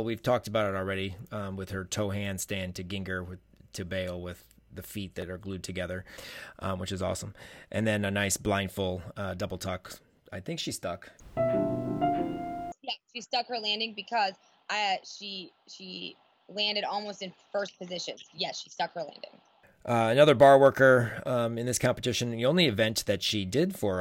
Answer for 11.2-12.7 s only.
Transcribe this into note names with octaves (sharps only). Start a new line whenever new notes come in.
B2 E5
G3 D4 F4
B2
G3 D4 F4
D3 F5
F3 C4 E4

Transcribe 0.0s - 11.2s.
We've talked about it already um, with her toe handstand to Gienger with to Bail with the feet that are glued together, um, which is awesome. And then a nice blind full uh, double tuck. I think she stuck.